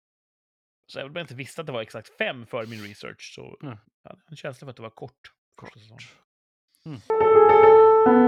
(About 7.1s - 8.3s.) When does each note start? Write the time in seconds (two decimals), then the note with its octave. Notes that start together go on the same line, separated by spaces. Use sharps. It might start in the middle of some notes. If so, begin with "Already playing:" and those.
Already playing: A4
7.20 A4
7.35 G#4
7.49 A4
7.63 A4
8.06 B3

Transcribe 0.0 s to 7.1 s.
Så även om jag inte visste att det var exakt fem för min research så Mm. jag hade en känsla för att det var kort. Kort. Mm.